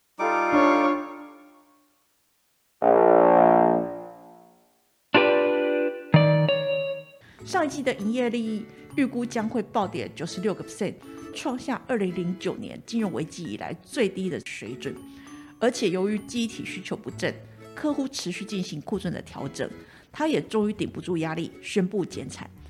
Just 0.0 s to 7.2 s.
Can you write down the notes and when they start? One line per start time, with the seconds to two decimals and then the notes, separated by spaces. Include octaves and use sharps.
0.19 G3 D#4 F4 A4 D6
0.52 D4 C#5
2.82 A#1
5.14 D4 F4 G4 B4 D5
6.14 D#3 D5
6.49 C#5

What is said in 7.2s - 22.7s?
上一季的营业利益 预估将会暴跌九十六个 percent，创下二零零九年金融危机以来最低的水准。而且由于机体需求不振，客户持续进行库存的调整，它也终于顶不住压力，宣布减产。